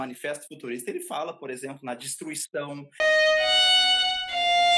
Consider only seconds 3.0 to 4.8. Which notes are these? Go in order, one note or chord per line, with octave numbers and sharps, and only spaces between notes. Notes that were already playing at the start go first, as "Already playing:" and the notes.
Already playing: D#5
F#5
F5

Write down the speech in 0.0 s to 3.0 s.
Manifesto Futurista, ele fala, por exemplo, na destruição